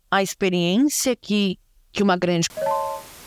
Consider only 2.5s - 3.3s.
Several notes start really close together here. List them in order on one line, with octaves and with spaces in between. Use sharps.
D#5 C#5 A5 C6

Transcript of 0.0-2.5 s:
a experiência que, que uma grande